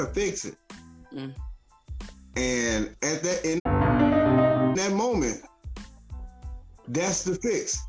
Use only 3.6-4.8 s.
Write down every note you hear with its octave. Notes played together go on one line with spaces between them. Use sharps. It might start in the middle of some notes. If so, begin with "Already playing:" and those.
G1
B1
D4
D#4
C3
D#4
C3